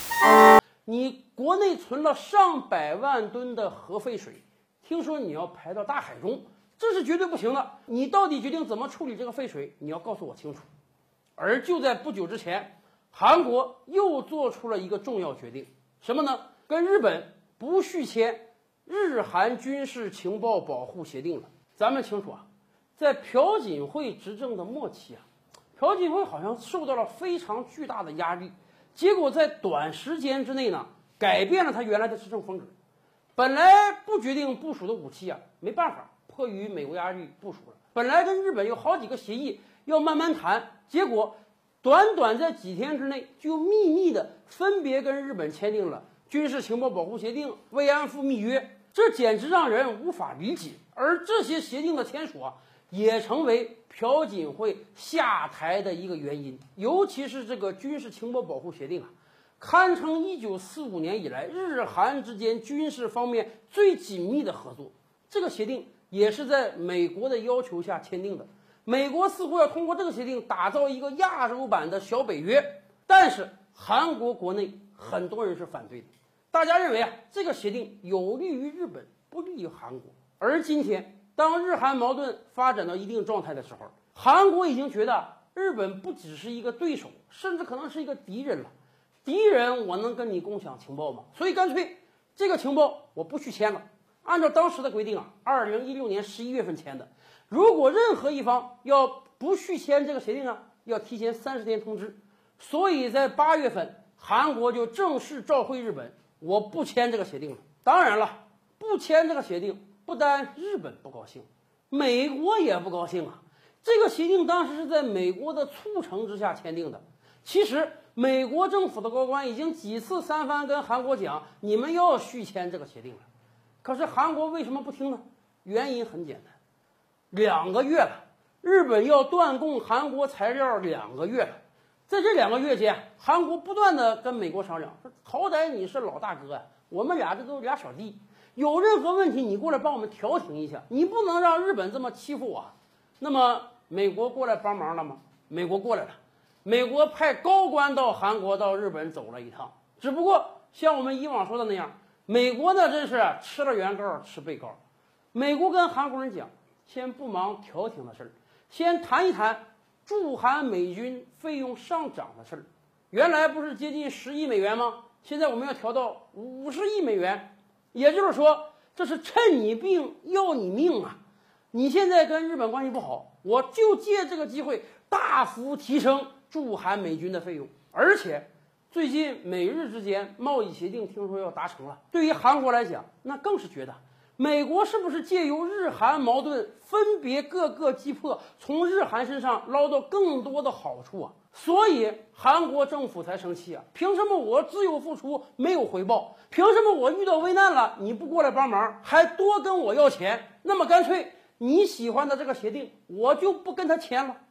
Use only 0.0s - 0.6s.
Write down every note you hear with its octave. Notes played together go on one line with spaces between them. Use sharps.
A#5
A3 D4 G4 C6
A#5